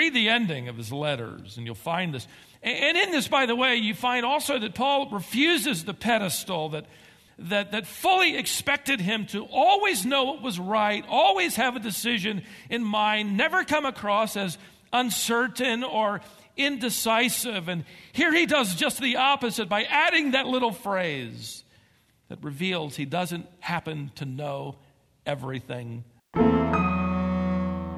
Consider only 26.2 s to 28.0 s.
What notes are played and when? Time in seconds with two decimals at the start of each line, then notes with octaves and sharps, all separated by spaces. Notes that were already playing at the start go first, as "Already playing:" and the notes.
26.36 E2 E3 A3 A#3 C4 A4
26.73 F#3 D#6